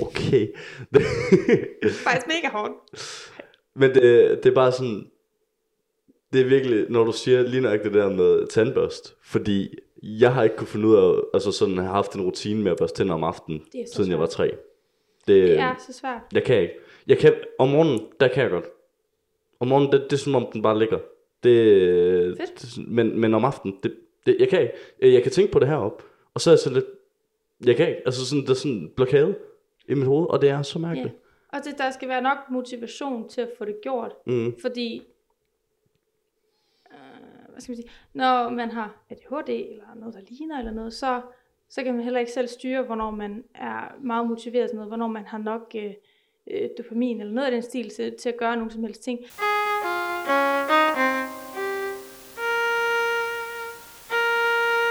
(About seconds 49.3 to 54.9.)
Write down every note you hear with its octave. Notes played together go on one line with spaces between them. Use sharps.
G#4
F4
C#4
D#4
C4
G4
A#4
A#4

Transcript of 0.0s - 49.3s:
er okay. Det er faktisk mega hårdt. Men det, det er bare sådan, det er virkelig, når du siger lige nok det der med tandbørst, fordi jeg har ikke kunne finde ud af, altså sådan, have haft en rutine med at børste tænder om aftenen, siden jeg var svært. tre. Det er så svært. Jeg kan ikke. Jeg kan, om morgenen, der kan jeg godt. Om morgenen, det, det er som om den bare ligger. Det, Fedt. det men, men om aftenen, det, det, jeg kan ikke. Jeg kan tænke på det heroppe, og så er jeg sådan lidt, jeg kan ikke. Altså sådan, der er sådan en blokade i mit hoved, og det er så Ja. mærkeligt. Og det, der skal være nok motivation til at få det gjort. Mm. Fordi, øh, hvad skal man sige, når man har ADHD eller noget, der ligner eller noget, så, så kan man heller ikke selv styre, hvornår man er meget motiveret sådan noget, hvornår man har nok øh, øh, dopamin eller noget af den stil til, til at gøre nogle som helst ting.